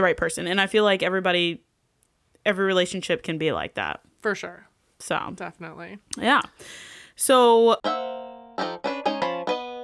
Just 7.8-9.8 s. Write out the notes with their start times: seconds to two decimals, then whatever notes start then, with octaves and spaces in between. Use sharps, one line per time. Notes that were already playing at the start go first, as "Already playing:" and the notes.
7.84 A#3 C5 E5 F#5
8.58 F3 D#4 F#4 G4 A4
8.84 C#4 D4 B4
9.06 G#3 C#4 D#4 C#5
9.22 F3 C#4 F4 A5 B5
9.47 B3 B4 D#5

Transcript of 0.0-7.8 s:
the right person, and I feel like everybody, every relationship can be like that. for sure So definitely yeah. So